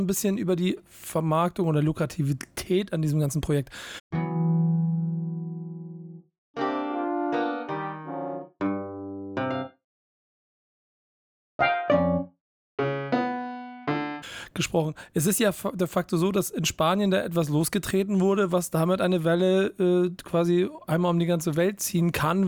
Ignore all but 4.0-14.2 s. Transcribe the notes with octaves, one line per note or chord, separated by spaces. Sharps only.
E3 F#3 B3
C3 A#3 C4 D4 G4
F4
A#3 B3
D#3 G3 G4
D3 F3 F#3 C#4
G2
C3
F5
D#5 F5 G5
F2 C#4 D5
C#3
B3
D3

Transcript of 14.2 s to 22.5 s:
gesprochen. Es ist ja de facto so, dass in Spanien da etwas losgetreten wurde, was damit eine Welle äh, quasi einmal um die ganze Welt ziehen kann,